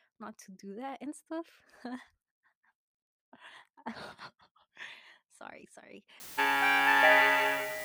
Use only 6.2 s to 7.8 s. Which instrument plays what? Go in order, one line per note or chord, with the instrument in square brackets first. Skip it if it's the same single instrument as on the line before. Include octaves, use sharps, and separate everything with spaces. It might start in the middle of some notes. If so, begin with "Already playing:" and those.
[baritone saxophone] C#3 [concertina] A5
[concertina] G5
[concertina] A5 [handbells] A6
[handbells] D#5 G5 B6